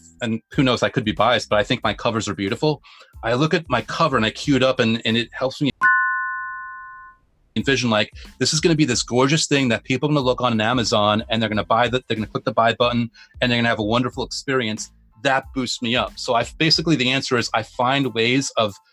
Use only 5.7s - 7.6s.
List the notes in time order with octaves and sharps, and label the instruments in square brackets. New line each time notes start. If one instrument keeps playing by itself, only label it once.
[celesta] C6 F#6 A6